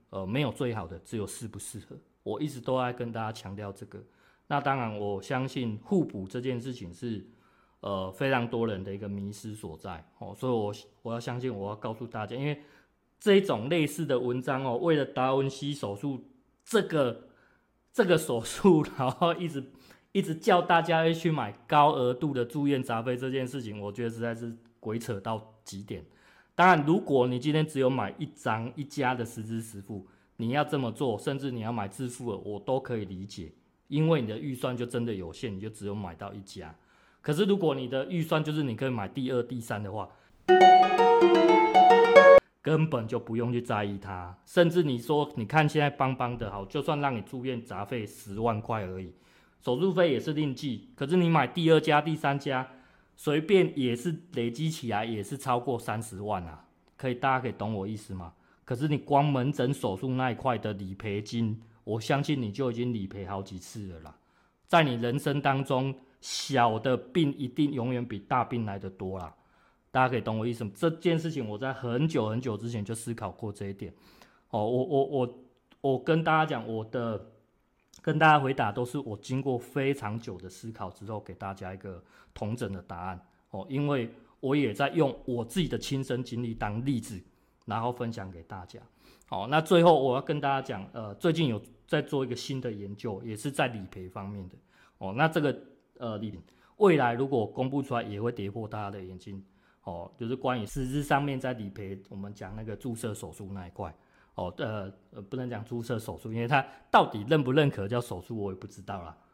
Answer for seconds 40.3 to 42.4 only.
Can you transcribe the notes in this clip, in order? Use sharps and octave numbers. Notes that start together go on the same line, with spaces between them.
F#4
F#5
G#4
A#4
F4
E4
A4
F#5
A#4
A#4
C#5